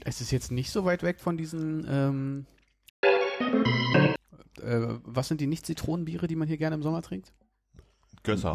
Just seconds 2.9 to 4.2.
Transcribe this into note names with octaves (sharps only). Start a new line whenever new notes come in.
G4 B4 C#5 F5 G#5 A5
C#6
B3 D#5
A3 C4
B2 B5 C6
D3 F#3 D#4 C5 C#5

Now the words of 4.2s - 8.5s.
äh, was sind die Nicht-Zitronenbiere, die man hier gerne im Sommer trinkt? Gösser.